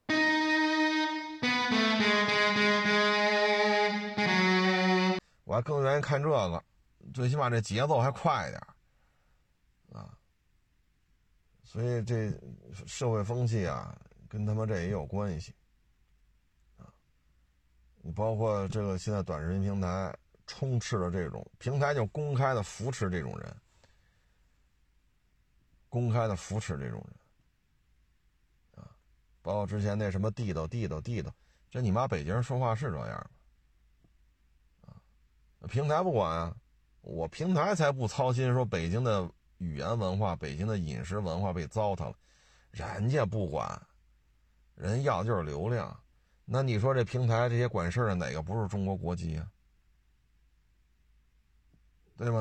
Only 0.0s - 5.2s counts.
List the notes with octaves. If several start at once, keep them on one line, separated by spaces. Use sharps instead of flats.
D#4
B3
A3
G#3
G#3
G#3
G#3
G#3
F#3